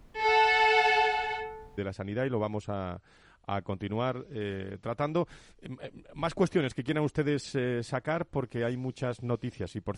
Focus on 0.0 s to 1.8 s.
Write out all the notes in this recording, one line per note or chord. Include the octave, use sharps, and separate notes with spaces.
A4 F#5